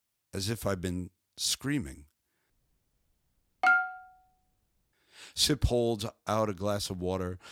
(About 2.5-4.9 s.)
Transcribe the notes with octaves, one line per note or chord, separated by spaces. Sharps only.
F#5 F6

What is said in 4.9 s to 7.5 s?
Sip holds out a glass of water.